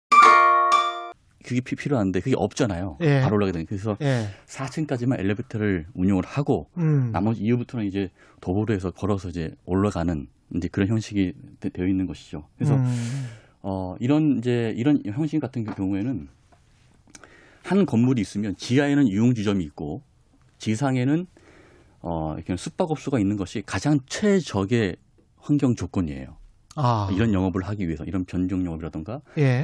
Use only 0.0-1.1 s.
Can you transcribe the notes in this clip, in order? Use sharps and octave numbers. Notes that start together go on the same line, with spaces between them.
D6
F4 A#4 D#5 C#6
D6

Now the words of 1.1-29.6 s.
그게 필요한데 그게 없잖아요. 예. 바로 올라가게 되는. 그래서 예. 4층까지만 엘리베이터를 운영을 하고 음. 나머지 이후부터는 이제 도보로 해서 걸어서 이제 올라가는 이제 그런 형식이 되 어 있는 것이죠. 그래서 음. 어 이런 이제 이런 형식 같은 경우에는 한 건물이 있으면 지하에는 유흥주점이 있고 지상에는 어 이렇게 숙박업소가 있는 것이 가장 최적의 환경 조건이에요. 아. 이런 영업을 하기 위해서 이런 변종 영업이라든가 예.